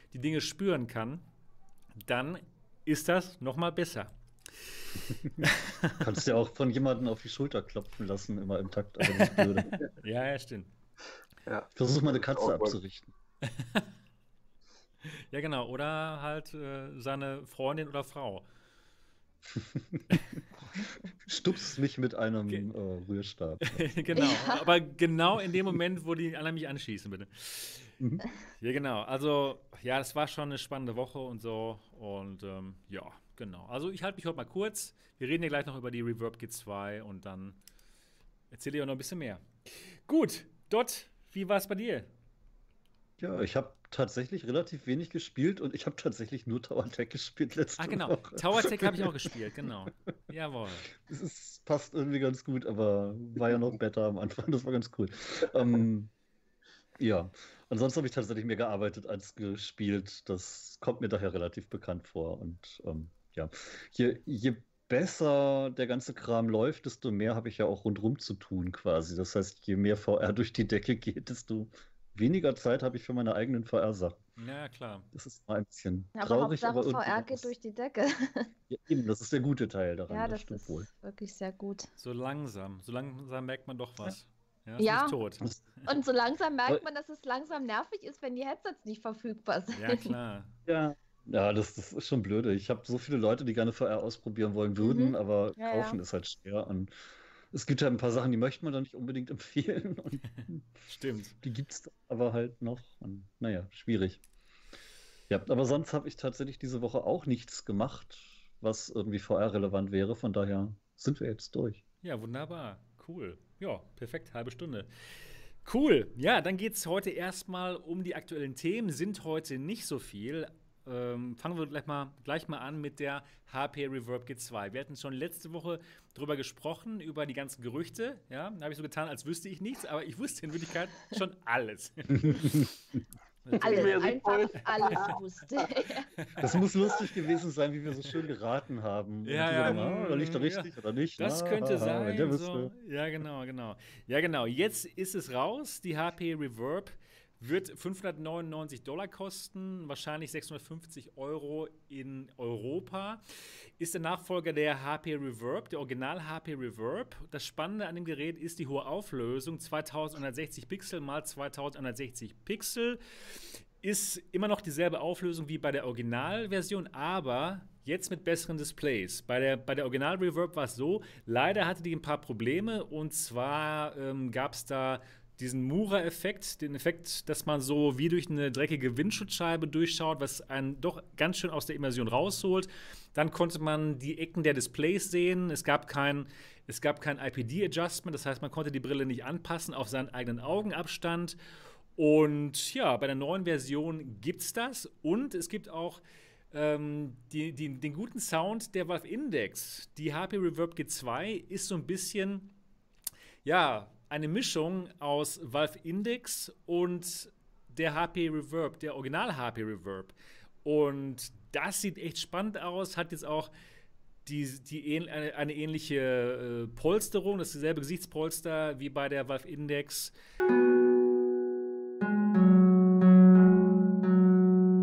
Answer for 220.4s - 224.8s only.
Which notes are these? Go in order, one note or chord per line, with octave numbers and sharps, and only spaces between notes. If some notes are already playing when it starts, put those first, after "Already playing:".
Already playing: F#4 G#4
B3
G#3
F#3
F#3
G#3
F#3